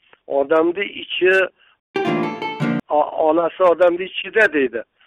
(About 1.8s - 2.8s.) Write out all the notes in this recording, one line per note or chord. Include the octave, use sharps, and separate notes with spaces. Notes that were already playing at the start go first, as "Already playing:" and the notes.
G4
A2 E3 A#3 D4 F4
A4
A4
D3 F3 A#3 D4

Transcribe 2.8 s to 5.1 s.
onasi odamni ichida deydi.